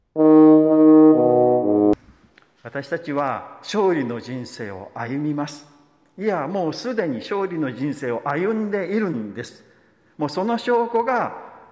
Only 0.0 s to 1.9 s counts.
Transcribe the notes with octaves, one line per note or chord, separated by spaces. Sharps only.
D#3
D#3
B2
G#2